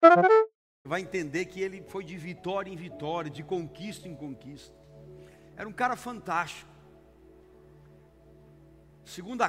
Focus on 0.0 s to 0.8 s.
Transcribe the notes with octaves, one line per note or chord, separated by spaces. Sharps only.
E4
F4
F3
F#4
A4